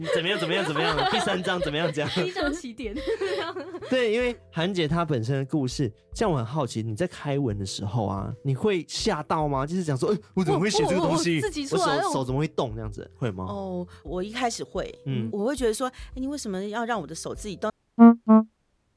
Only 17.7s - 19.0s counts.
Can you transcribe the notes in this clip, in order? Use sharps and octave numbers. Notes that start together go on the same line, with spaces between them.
A#3
A3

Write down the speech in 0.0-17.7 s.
怎么样？怎么样？怎么样？第三章怎么样？这样。第一章起点。对，因为韩姐她本身的故事，像我很好奇，你在开文的时候啊，你会吓到吗？就是讲说，哎，我怎么会写这个东西？我，我，我自己出来我手手怎么会动？这样子会吗？哦，我一开始会，嗯，我会觉得说，哎，你为什么要让我的手自己动？